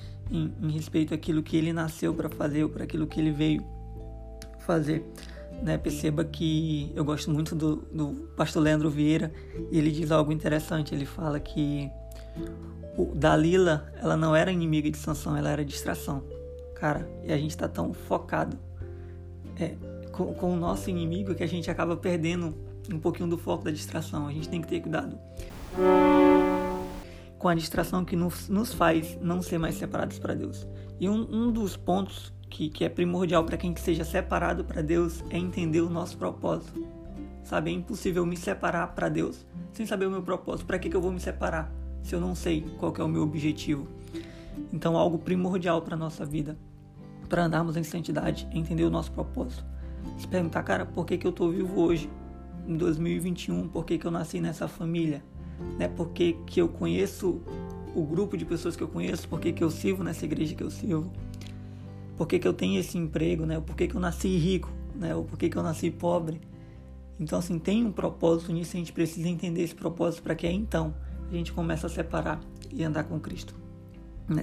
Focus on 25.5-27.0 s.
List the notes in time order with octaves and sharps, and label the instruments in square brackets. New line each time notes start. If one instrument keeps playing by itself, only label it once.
[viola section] F#3 D4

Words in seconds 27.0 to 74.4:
com a distração que nos, nos faz não ser mais separados para Deus. E um, um dos pontos que, que é primordial para quem que seja separado para Deus é entender o nosso propósito. Sabe, é impossível me separar para Deus sem saber o meu propósito. Para que, que eu vou me separar se eu não sei qual é o meu objetivo? Então, algo primordial para nossa vida, para andarmos em santidade, é entender o nosso propósito se perguntar, cara, por que, que eu tô vivo hoje, em 2021? Por que, que eu nasci nessa família? Né? Por que, que eu conheço o grupo de pessoas que eu conheço? Por que, que eu sirvo nessa igreja que eu sirvo? Por que, que eu tenho esse emprego? Né? Por que, que eu nasci rico? Né? Ou por que, que eu nasci pobre? Então, assim, tem um propósito nisso, a gente precisa entender esse propósito para que aí então a gente comece a separar e andar com Cristo. Né?